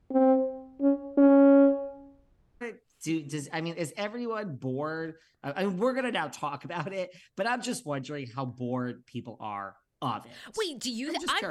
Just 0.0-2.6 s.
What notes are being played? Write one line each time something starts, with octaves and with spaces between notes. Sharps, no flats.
C4
C#4
C#4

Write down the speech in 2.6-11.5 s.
it? Do, does I mean, is everyone bored? I mean, we're gonna now talk about it, but I'm just wondering how bored people are of it. Wait, do you? I'm, I'm